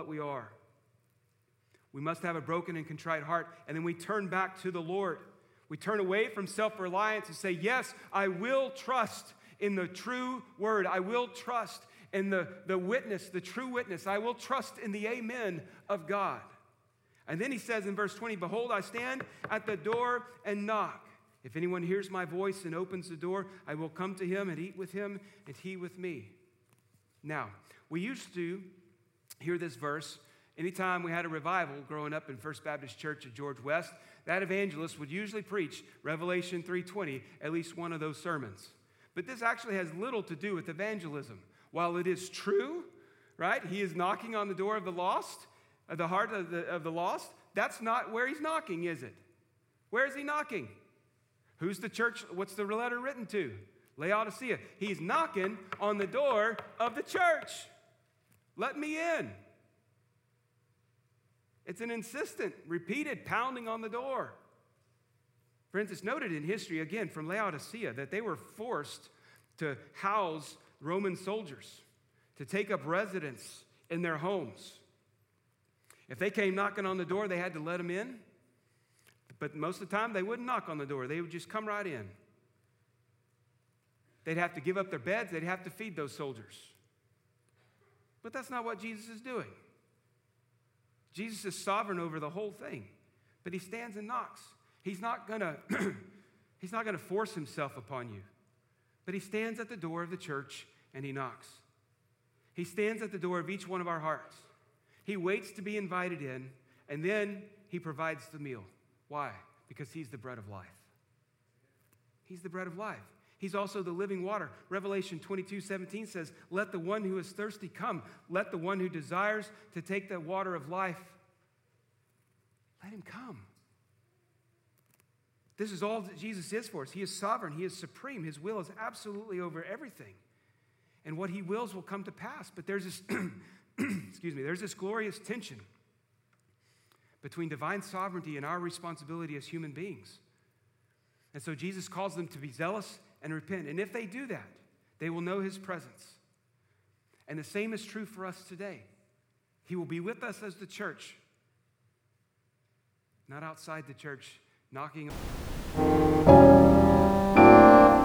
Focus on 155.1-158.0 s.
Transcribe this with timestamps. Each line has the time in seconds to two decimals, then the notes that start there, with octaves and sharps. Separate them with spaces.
155.76 F2 D#3
156.27 E1 G3 C#4 G#5
157.36 A2 F#3 A#3 C4 D4 D7